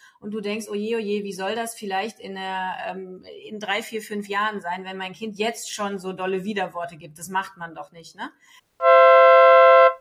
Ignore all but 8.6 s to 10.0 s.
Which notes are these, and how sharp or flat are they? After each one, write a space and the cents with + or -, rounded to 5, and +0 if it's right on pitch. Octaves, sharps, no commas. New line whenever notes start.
C5 +0 E5 +35